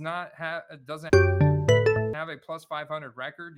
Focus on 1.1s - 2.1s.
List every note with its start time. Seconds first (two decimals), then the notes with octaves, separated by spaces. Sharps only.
1.13 F#2 G4
1.41 D3
1.68 A2 B4
1.86 A4
1.96 A2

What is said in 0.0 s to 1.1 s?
not have doesn't